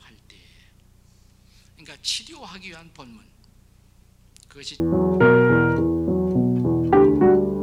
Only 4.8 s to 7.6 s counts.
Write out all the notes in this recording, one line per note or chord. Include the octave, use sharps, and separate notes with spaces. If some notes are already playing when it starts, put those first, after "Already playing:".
Already playing: E2
F#3
B2 A#4
E2
E2
F#3
B2
E2
D2 G4
G3 F#4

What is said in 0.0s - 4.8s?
할 때. 그러니까 치료하기 위한 본문. 그것이